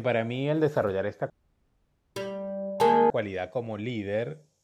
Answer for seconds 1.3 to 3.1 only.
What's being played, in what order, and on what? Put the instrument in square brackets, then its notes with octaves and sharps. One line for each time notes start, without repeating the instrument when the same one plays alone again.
[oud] G3
[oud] D#3 G#3 A#3 [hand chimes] A#4 G#5 A5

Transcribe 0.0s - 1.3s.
para mí el desarrollar esta